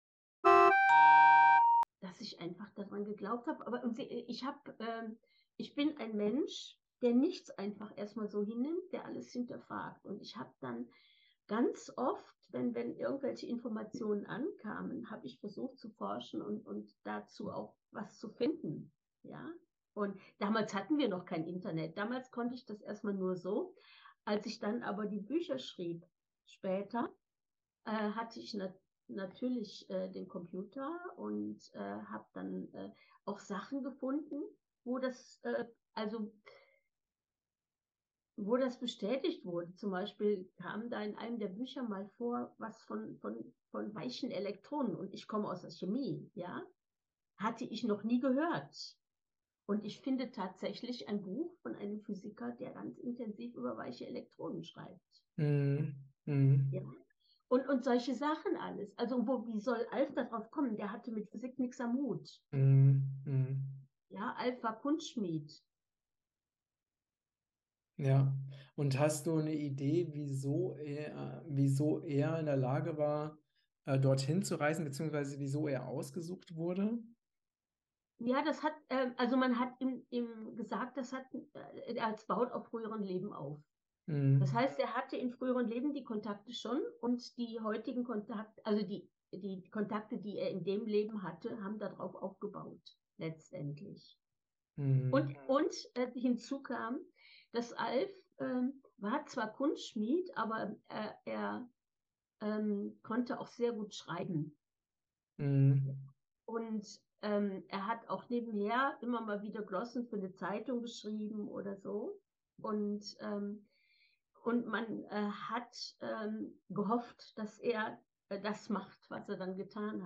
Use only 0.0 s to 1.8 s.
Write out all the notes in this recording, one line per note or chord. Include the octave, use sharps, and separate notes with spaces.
F4 G4 E6
G5
A#5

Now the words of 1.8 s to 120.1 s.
dass ich einfach daran geglaubt habe. Aber ich habe, ähm, ich bin ein Mensch, der nichts einfach erstmal so hinnimmt, der alles hinterfragt. Und ich habe dann ganz oft, wenn, wenn irgendwelche Informationen ankamen, habe ich versucht zu forschen und, und dazu auch was zu finden. Ja. Und damals hatten wir noch kein Internet. Damals konnte ich das erstmal nur so. Als ich dann aber die Bücher schrieb, später, äh, hatte ich na natürlich äh, den Computer und äh, habe dann äh, auch Sachen gefunden, wo das, äh, also wo das bestätigt wurde. Zum Beispiel kam da in einem der Bücher mal vor, was von, von, von weichen Elektronen. Und ich komme aus der Chemie, ja. Hatte ich noch nie gehört. Und ich finde tatsächlich ein Buch von einem Physiker, der ganz intensiv über weiche Elektronen schreibt. Mm, mm. Ja. Und, und solche Sachen alles. Also, wo, wie soll Alf darauf kommen? Der hatte mit Physik nichts am Hut. Mm, ja, Alf war Kunstschmied. Ja, und hast du eine Idee, wieso er, wieso er in der Lage war, äh, dorthin zu reisen, beziehungsweise wieso er ausgesucht wurde? Ja, das hat, äh, also man hat ihm, ihm gesagt, das hat, äh, er baut auf früheren Leben auf. Mhm. Das heißt, er hatte in früheren Leben die Kontakte schon und die heutigen Kontakte, also die, die Kontakte, die er in dem Leben hatte, haben darauf aufgebaut, letztendlich. Mhm. Und, und äh, hinzu kam, dass Alf äh, war zwar Kunstschmied, aber äh, er ähm, konnte auch sehr gut schreiben. Mhm. Und ähm, er hat auch nebenher immer mal wieder Glossen für eine Zeitung geschrieben oder so. Und, ähm, und man äh, hat ähm, gehofft, dass er äh, das macht, was er dann getan